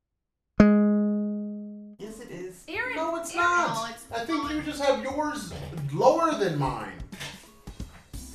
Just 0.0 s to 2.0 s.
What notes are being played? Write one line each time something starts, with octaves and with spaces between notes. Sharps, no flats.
G#3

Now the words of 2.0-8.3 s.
Yes, it is. Aaron, No, it's Aaron, not. No, it's I think you just have yours lower than mine.